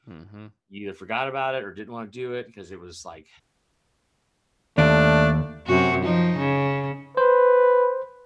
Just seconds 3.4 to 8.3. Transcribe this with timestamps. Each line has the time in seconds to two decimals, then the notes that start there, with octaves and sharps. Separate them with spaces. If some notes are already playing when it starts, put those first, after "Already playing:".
4.78 D#2 A3 D4
5.67 F#2 C3 F#4
6.04 F3 D#4
6.38 C#3
7.17 B4 C5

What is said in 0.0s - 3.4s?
Mm-hmm. You either forgot about it or didn't want to do it because it was like